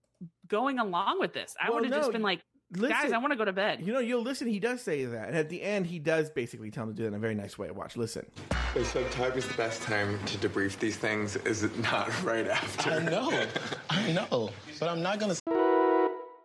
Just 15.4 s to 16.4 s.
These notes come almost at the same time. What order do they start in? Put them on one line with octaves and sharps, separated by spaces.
E4 A#4 F#4 B4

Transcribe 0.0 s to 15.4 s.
going along with this?" I Well, would have no, just been like, "Guys, I want to go to bed." You know, you'll listen. He does say that, and at the end, he does basically tell him to do it in a very nice way. Watch, listen. They said time is the best time to debrief these things. Is it not right after? I know, I know, but I'm not gonna.